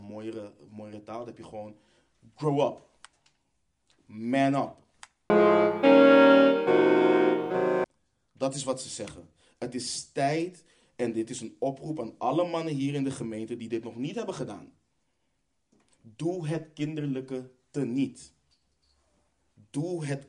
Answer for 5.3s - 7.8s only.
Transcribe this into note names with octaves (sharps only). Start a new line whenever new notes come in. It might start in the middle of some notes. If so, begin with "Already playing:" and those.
Already playing: A2 F3 G#3
D#3 G3 A#3 C#4
C3 F3 A#3 D#4 F#4
C3 D#3 F#3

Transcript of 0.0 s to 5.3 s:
een mooiere, mooiere taal. Dan heb je gewoon grow up. Man up.